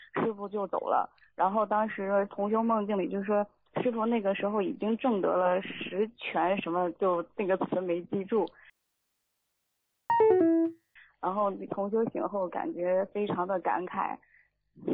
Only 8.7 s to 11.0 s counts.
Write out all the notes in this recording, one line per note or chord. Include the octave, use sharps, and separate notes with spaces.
A#5
A4
F#4
E4